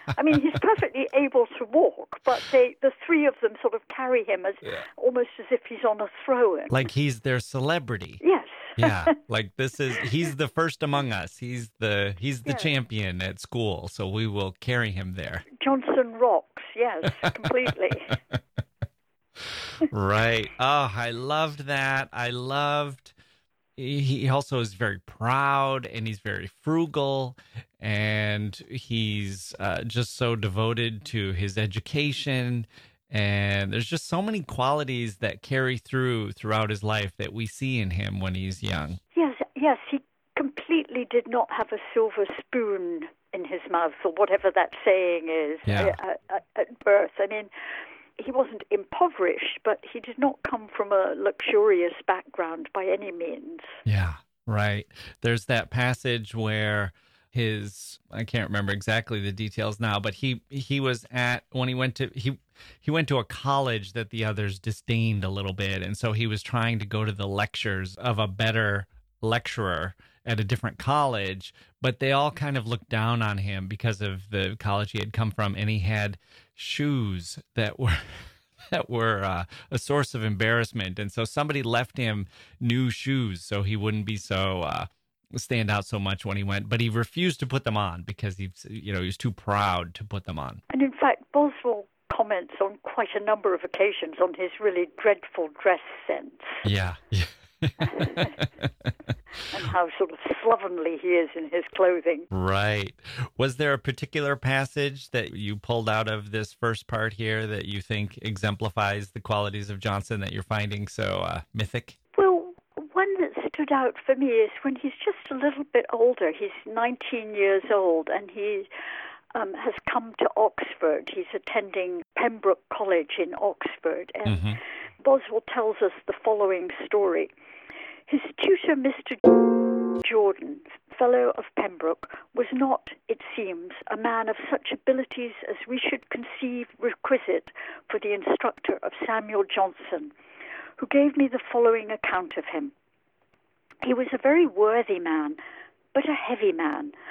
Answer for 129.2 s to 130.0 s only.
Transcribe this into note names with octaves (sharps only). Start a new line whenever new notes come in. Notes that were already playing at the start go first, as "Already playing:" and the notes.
A#3 F4 F#4 G#4 A4 C5